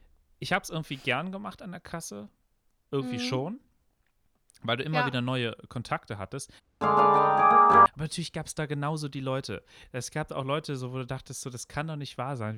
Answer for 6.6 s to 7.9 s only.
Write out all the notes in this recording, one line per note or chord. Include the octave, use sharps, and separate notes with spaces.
D3 G#3 F5
D4 B4 F5 G5
D#5 G5 A#5
G#4 D6
A#3
G2 G3 A#3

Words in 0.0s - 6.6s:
ich habe es irgendwie gern gemacht an der Kasse, irgendwie Mhm. schon, weil du immer Ja. wieder neue Kontakte hattest.